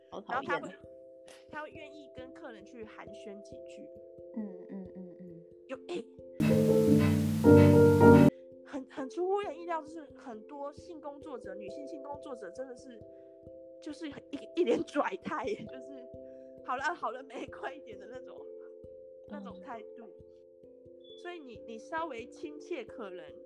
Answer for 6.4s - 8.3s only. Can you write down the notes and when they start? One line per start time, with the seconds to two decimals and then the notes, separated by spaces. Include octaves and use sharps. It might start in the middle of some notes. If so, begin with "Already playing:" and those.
Already playing: D#3 A3 D#4
6.49 A4 C5
6.68 A4 C5
6.87 G2 D#3 A3 D4
7.44 G2 D3 F#3 A#3 D4 A#4
7.73 A#4
8.01 F#2 D3 G3 A#3 D4 A#4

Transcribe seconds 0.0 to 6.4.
然后他会。他会愿意跟客人去寒暄几句，嗯嗯嗯嗯，有诶、欸，